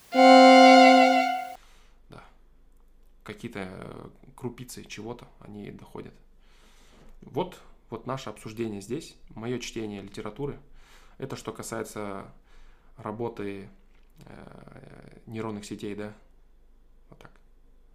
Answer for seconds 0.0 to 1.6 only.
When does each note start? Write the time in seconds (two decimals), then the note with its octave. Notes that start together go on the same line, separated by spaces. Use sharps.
0.16 C4 F5 F#5